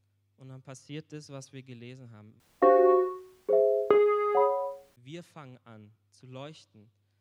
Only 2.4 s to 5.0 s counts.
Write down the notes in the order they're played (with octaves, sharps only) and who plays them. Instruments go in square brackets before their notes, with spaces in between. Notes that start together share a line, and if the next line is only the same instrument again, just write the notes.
[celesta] D4 G4 C5 F5 [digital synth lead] F#4
[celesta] G#4 C5 E5
[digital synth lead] G#4
[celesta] C#5 F#5 B5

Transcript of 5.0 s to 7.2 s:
Wir fangen an zu leuchten.